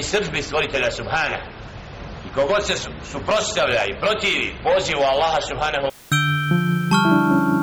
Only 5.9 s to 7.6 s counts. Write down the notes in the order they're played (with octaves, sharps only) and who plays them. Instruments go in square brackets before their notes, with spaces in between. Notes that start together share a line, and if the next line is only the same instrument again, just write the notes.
[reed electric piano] D3 [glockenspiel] E6 G6 D7 G7
[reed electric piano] F3
[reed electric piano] G3 [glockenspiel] A5 C#6 F6
[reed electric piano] E4
D4
C#4